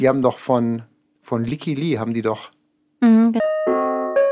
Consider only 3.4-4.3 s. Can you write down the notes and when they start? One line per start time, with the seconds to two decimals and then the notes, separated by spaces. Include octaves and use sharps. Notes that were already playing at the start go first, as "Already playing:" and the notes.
Already playing: D#5
3.67 C4 F#4 A4
4.16 C#5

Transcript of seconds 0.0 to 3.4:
Die haben doch von, von Licky Lee, haben die doch mhm, genau.